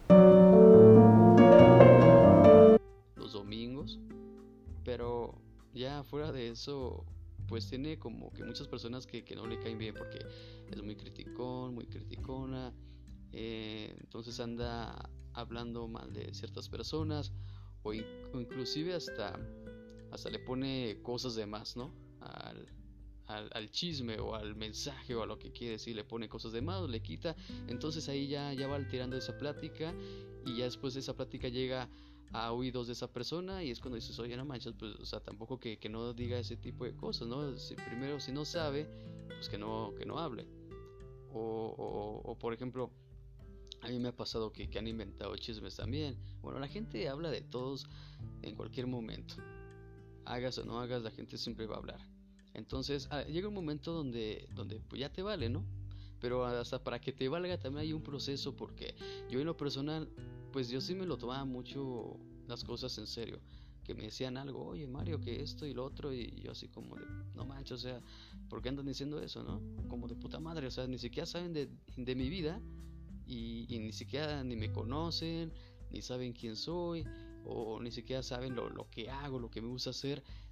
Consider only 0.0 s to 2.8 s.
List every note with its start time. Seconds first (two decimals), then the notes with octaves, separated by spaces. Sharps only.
0.10 F#3 D5
0.31 F#3
0.52 A3
0.74 A2
0.95 A#3
1.16 F3
1.37 A#3 C#5
1.52 D5
1.59 B1 C#5
1.80 A#3 C5
2.01 E3 C#5
2.23 G2 D5
2.44 A3 D5